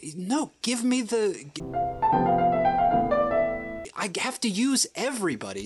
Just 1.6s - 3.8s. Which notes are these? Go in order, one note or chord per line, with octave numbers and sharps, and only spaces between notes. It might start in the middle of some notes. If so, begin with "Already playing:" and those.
Already playing: E2 C3 E3
F5
A5
C3 F3 B3 G5
F5
F5
E5
G5
F5
A2 E3 B3 F5
D5
E5